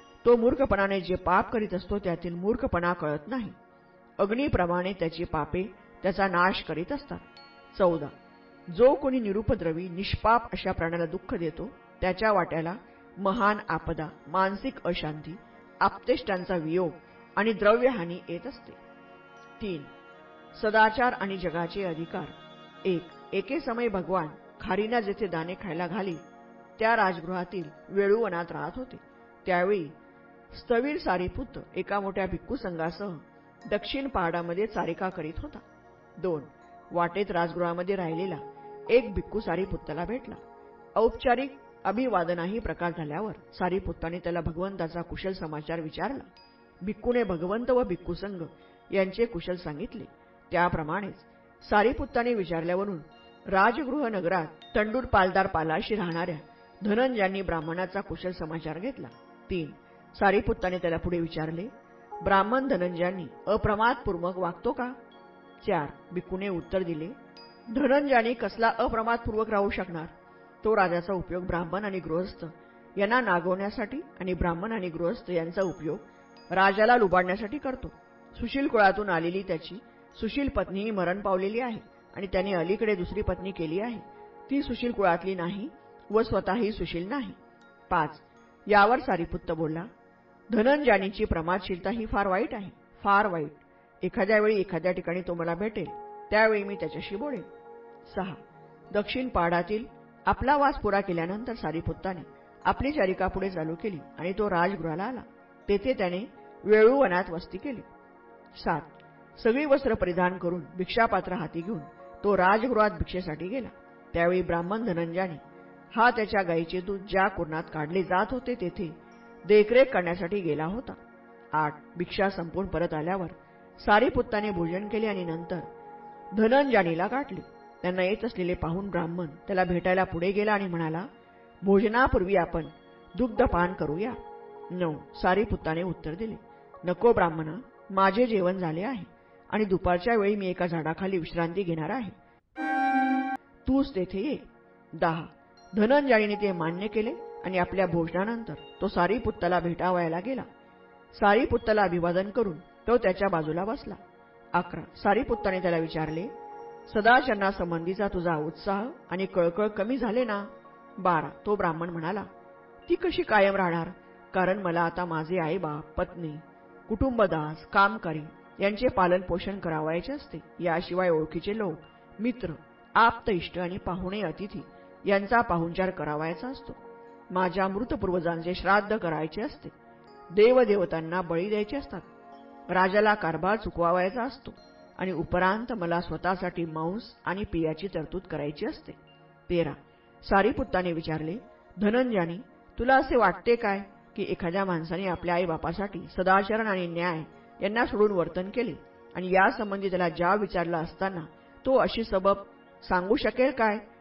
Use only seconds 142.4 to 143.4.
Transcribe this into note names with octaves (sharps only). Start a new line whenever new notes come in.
C#4 D#4 G5
C4